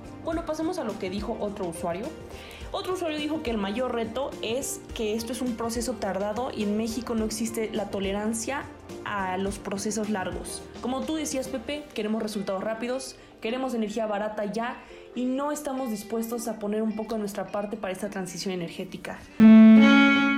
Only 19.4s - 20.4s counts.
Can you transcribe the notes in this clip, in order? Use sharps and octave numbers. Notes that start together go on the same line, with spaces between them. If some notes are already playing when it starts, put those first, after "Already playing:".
Already playing: A3
C#4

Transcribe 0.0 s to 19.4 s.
Bueno, pasemos a lo que dijo otro usuario. Otro usuario dijo que el mayor reto es que esto es un proceso tardado y en México no existe la tolerancia a los procesos largos. Como tú decías, Pepe, queremos resultados rápidos, queremos energía barata ya y no estamos dispuestos a poner un poco de nuestra parte para esta transición energética.